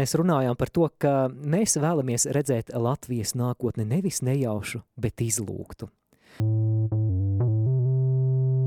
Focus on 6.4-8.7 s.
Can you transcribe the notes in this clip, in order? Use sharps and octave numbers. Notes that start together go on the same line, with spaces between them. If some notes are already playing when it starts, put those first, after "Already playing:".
Already playing: A2
A2
F#2
G2
B2
A2
C3
B2
C3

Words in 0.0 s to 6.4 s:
mēs runājām par to, ka mēs vēlamies redzēt Latvijas nākotni nevis nejaušu, bet izlūgtu.